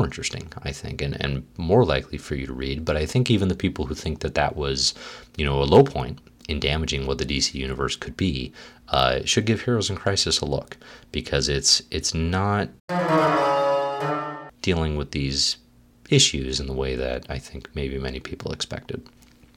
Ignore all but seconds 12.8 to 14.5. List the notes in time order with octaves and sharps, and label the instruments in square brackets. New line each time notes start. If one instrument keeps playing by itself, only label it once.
[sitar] F3
E3
D#3
D3
C#3
D3